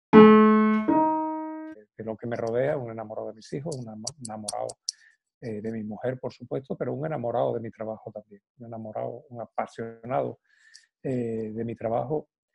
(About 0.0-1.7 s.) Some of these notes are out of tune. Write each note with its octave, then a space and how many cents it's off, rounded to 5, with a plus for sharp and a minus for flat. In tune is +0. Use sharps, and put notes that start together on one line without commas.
A3 -35
D#4 +15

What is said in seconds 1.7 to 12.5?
lo que me rodea, un enamorado de mis hijos, un enamorado eh, de mi mujer, por supuesto, pero un enamorado de mi trabajo también, un enamorado, un apasionado eh, de mi trabajo